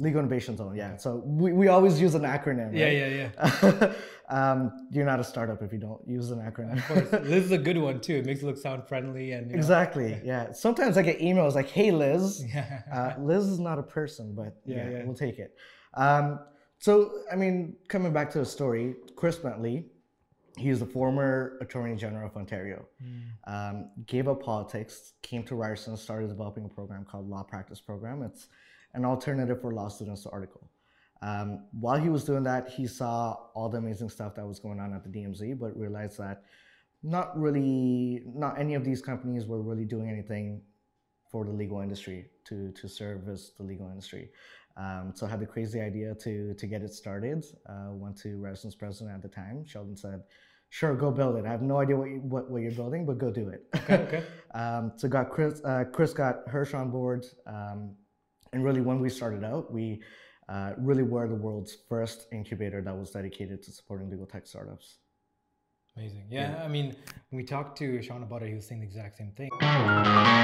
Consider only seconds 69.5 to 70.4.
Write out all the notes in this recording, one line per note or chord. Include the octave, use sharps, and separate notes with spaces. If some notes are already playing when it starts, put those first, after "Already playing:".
Already playing: C#6
D3
G#2
F6
E6
G#2 D#6
D6
A#2 C#6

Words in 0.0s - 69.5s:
Legal Innovation Zone. Yeah. So we, we always use an acronym. Yeah, right? yeah, yeah. um, you're not a startup if you don't use an acronym. Of course. Liz is a good one too. It makes it look sound friendly and you know, exactly. Yeah. Sometimes I get emails like, "Hey, Liz." Yeah. Uh, Liz is not a person, but Yeah, yeah, yeah. we'll take it. Um, so, I mean, coming back to the story, Chris Bentley, He's the former Attorney General of Ontario. Um, gave up politics, came to Ryerson, started developing a program called Law Practice Program. It's an alternative for law students to article. Um, while he was doing that, he saw all the amazing stuff that was going on at the DMZ, but realized that not really, not any of these companies were really doing anything for the legal industry to to service the legal industry. Um, so I had the crazy idea to to get it started. Uh, went to Ryerson's president at the time. Sheldon said, "Sure, go build it. I have no idea what you, what, what you're building, but go do it." Okay. okay. um, so got Chris uh, Chris got Hersh on board, um, and really when we started out, we uh, really were the world's first incubator that was dedicated to supporting legal tech startups. Amazing. Yeah, yeah. I mean, when we talked to Sean about it, he was saying the exact same thing.